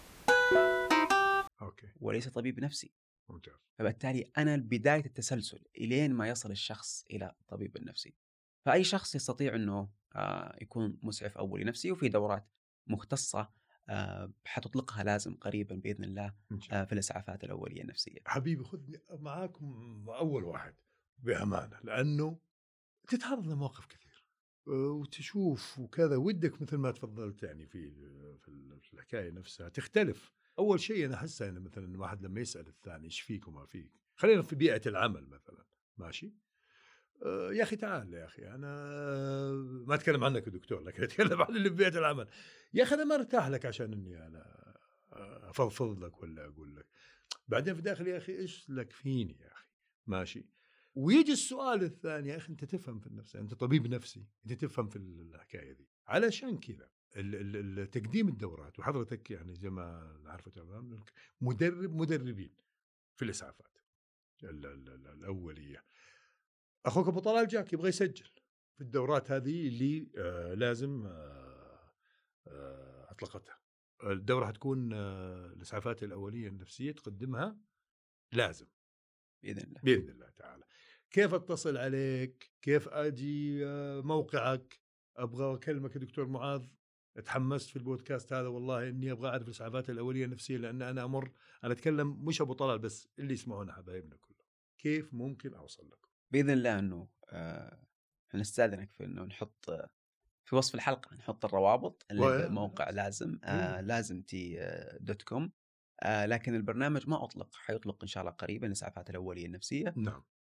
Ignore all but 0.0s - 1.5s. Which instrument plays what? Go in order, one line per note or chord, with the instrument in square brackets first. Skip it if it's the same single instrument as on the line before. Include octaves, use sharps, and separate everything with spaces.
[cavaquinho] B4 [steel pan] G#5
[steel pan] F#4 E5
[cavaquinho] D#4 E4 C5
G4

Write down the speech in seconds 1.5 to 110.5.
أوكي. وليس طبيب نفسي. ممتاز فبالتالي أنا بداية التسلسل إلين ما يصل الشخص إلى الطبيب النفسي فأي شخص يستطيع إنه آه، يكون مسعف اولي نفسي وفي دورات مختصة آه، حتطلقها لازم قريبا بإذن الله آه، في الإسعافات الأولية النفسية. حبيبي خذني معاكم أول واحد بأمانة لأنه تتعرض لمواقف كثير وتشوف وكذا. ودك مثل ما تفضلت يعني في في الحكاية نفسها تختلف. أول شيء أنا أحس يعني مثلا الواحد لما يسأل الثاني إيش فيك وما فيك خلينا في بيئة العمل مثلا. ماشي؟ آه يا أخي تعال يا أخي أنا ما أتكلم عنك يا دكتور لكن أتكلم عن اللي في بيئة العمل. يا أخي أنا ما أرتاح لك عشان إني أنا أفضفض لك ولا أقول لك. بعدين في داخل يا أخي إيش لك فيني يا أخي؟ ماشي؟ ويجي السؤال الثاني يا أخي أنت تفهم في النفس أنت طبيب نفسي أنت تفهم في الحكاية دي. علشان كذا تقديم الدورات وحضرتك يعني زي ما عارفه تمام مدرب مدربين في الإسعافات الأولية. أخوك أبو طلال جاك يبغى يسجل في الدورات هذه اللي آه لازم آه آه أطلقتها. الدورة حتكون آه الإسعافات الأولية النفسية تقدمها لازم. بإذن الله. بإذن الله تعالى. كيف أتصل عليك؟ كيف أجي؟ آه، موقعك؟ أبغى أكلمك دكتور معاذ. تحمست في البودكاست هذا؟ والله إني أبغى أعرف الإسعافات الأولية النفسية لأن أنا أمر أنا أتكلم مش أبو طلال بس اللي يسمعونا حبايبنا كلهم. كيف ممكن أوصل لكم؟ بإذن الله إنه آه نستاذنك في إنه نحط في وصف الحلقة نحط الروابط اللي موقع لازم آه لازم تي آه، dot com. آه لكن البرنامج ما أطلق حيطلق إن شاء الله قريبا الاسعافات الأولية النفسية نعم